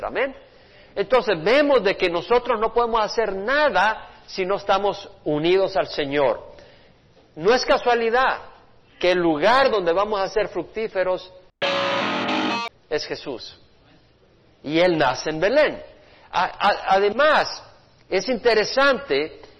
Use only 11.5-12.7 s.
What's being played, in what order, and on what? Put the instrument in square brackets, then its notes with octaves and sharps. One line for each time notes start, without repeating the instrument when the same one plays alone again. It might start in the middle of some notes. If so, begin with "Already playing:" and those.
[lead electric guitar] C2 C#5 [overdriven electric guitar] F3 D4
[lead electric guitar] B2 G#3
[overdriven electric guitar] C4 D#4
F5 A#5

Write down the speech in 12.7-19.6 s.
es Jesús. Y Él nace en Belén además, es interesante